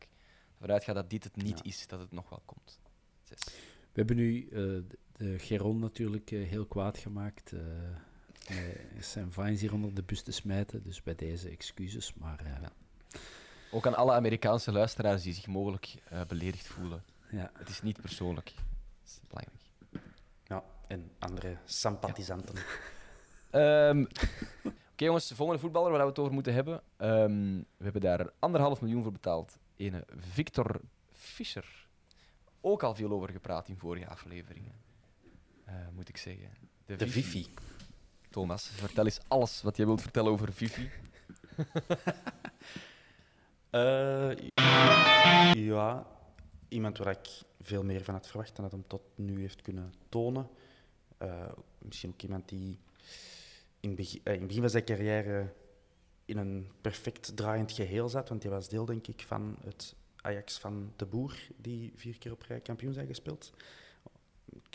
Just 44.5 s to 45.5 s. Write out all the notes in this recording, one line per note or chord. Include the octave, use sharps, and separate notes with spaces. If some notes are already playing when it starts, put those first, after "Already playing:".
C3 E3
D#5
A4
F3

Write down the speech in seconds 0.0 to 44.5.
ik vooruit ga dat dit het niet is, dat het nog wel komt. Zes. We hebben nu uh, de, Geron natuurlijk uh, heel kwaad gemaakt. zijn vines hier onder de bus te smijten, dus bij deze excuses. Maar, ja. Ook aan alle Amerikaanse luisteraars die zich mogelijk beledigd voelen. Ja. Het is niet persoonlijk. Dat is belangrijk. Ja, en andere sympathisanten. Ja. um, Oké okay, jongens, de volgende voetballer waar we het over moeten hebben. Um, we hebben daar anderhalf miljoen voor betaald. Ene Victor Fischer. Ook al veel over gepraat in vorige afleveringen. Uh, moet ik zeggen. De, de Vivi. Vivi. Thomas, vertel eens alles wat je wilt vertellen over Vivi. uh,